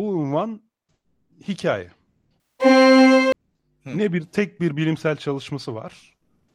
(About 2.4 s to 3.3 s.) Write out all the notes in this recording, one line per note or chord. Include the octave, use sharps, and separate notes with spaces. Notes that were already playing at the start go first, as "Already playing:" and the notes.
C4 C5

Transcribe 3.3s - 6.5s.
Hı. Ne bir tek bir bilimsel çalışması var.